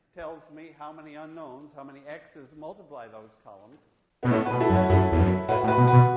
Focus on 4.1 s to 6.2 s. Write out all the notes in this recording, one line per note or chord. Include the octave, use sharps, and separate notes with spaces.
B2 B3
A2 A3 C#4
F#4 B4
B2
E4 A4
F#2
C#4 F#4
F#2 E4 A4
E2
F#2
A2 F#4 B4
A2
F#4 B4
B2
F#4 B4
B2